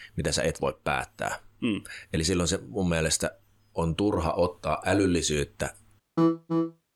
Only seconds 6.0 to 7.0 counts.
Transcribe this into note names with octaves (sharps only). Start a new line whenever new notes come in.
E3
E3